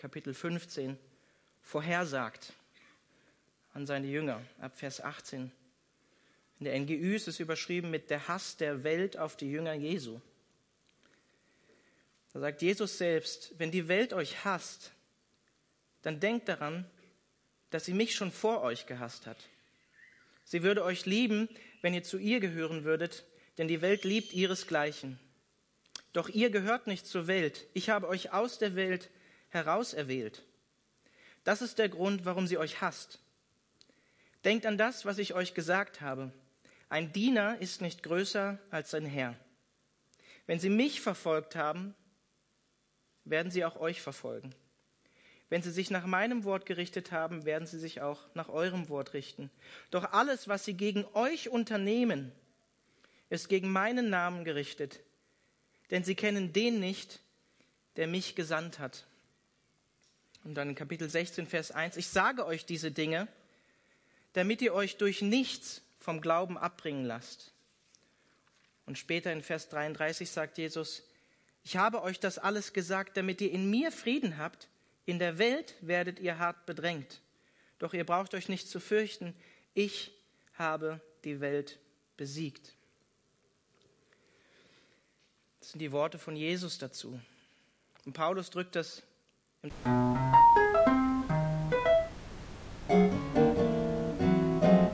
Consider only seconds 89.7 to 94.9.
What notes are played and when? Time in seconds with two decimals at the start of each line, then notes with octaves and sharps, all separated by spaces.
89.85 B2
90.15 C3
90.34 A#5
90.56 G#4
90.74 E5
90.87 C4
91.29 D#3
91.72 B4
91.86 E5
92.89 F#3 F4 G#4 F5 F#5
93.12 D3 C#4
93.35 D3 D#3 A#3 D4
93.56 E3 A3 A#3 D4
94.19 E3 F#3 C4 F#4
94.62 F3 F#3 G#3 A3 C4 D#5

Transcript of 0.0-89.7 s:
Kapitel 15 vorhersagt an seine Jünger ab Vers 18. In der NGÜ ist es überschrieben mit der Hass der Welt auf die Jünger Jesu. Da sagt Jesus selbst, wenn die Welt euch hasst, dann denkt daran, dass sie mich schon vor euch gehasst hat. Sie würde euch lieben, wenn ihr zu ihr gehören würdet, denn die Welt liebt ihresgleichen. Doch ihr gehört nicht zur Welt. Ich habe euch aus der Welt herauserwählt. Das ist der Grund, warum sie euch hasst. Denkt an das, was ich euch gesagt habe. Ein Diener ist nicht größer als sein Herr. Wenn sie mich verfolgt haben, werden sie auch euch verfolgen. Wenn sie sich nach meinem Wort gerichtet haben, werden sie sich auch nach eurem Wort richten. Doch alles, was sie gegen euch unternehmen, ist gegen meinen Namen gerichtet. Denn sie kennen den nicht, der mich gesandt hat. Und dann in Kapitel 16, Vers 1, ich sage euch diese Dinge, damit ihr euch durch nichts vom Glauben abbringen lasst. Und später in Vers 33 sagt Jesus, ich habe euch das alles gesagt, damit ihr in mir Frieden habt. In der Welt werdet ihr hart bedrängt. Doch ihr braucht euch nicht zu fürchten. Ich habe die Welt besiegt. Das sind die Worte von Jesus dazu. Und Paulus drückt das im